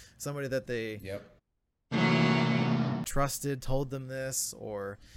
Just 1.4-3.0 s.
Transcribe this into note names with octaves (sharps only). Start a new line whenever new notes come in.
C2 E3 F#3 A3 A#3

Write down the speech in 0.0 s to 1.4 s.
somebody that they Yep.